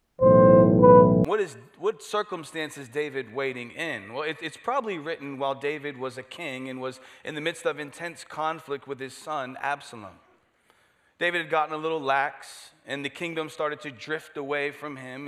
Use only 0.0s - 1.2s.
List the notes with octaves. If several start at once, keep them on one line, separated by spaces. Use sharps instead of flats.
B1 A2 E3 C5
B4